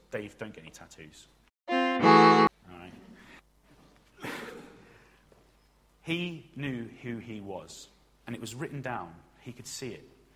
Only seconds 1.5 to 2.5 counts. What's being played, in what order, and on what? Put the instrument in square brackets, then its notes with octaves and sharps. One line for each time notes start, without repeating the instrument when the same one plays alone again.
[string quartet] C4 F4
E3 A3 F#4 G#4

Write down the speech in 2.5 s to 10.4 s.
All right? he knew who he was, and it was written down. He could see it.